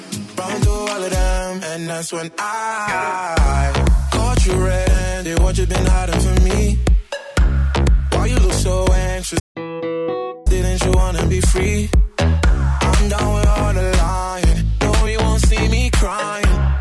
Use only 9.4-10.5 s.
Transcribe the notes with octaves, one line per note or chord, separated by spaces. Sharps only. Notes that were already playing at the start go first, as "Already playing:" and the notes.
E3
E3
F#4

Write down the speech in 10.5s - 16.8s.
Didn't you wanna be free? I'm down with all the lying. No, you won't see me crying.